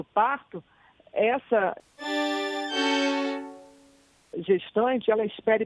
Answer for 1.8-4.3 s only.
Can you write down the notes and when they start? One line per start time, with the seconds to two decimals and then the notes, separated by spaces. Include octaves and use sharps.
2.01 D4 G4 A6
2.71 C#4 F#4 A4 G6